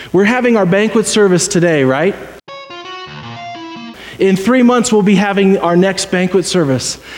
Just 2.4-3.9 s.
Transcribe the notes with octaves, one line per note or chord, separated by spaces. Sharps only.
C#5
F4
F#4
D2
A#2
F5
E4
A#3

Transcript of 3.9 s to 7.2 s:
In three months, we'll be having our next banquet service,